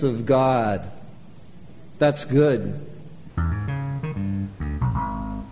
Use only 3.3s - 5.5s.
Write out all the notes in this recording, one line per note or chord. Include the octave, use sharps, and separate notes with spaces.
E2
G#2
C#3
D#3
G2
D2
B1
G#1